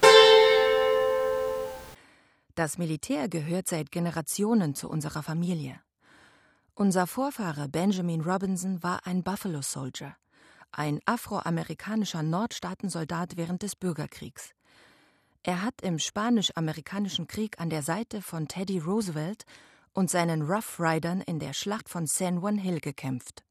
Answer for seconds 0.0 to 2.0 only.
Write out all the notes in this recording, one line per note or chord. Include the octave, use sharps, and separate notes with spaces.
C4 A4 C5